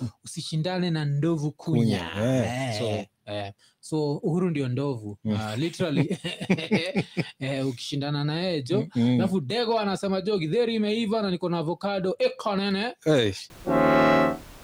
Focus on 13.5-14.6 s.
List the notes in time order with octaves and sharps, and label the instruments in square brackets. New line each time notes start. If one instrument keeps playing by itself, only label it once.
[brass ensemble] D#2 F3 C#4 F#4 E5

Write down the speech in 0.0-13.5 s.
usishindane na ndovu kunya, Kunya, Yeah. Yeah. so- eh, eh. so uhuru ndio ndovu Mm. uh, literally eh, ukishindana na yeye jo mm -hmm. dego anasema jo githeri imeiva na niko na avocado ekonene eh,